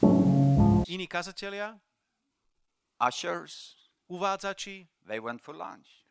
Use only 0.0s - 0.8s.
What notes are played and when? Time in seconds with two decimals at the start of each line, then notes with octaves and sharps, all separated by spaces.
0.03 G#1 F#3 A3 C#4
0.25 C#3
0.56 C2 G#2 F3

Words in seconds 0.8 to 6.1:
iní kazatelia, ushers, uvádzači, they went for lunch.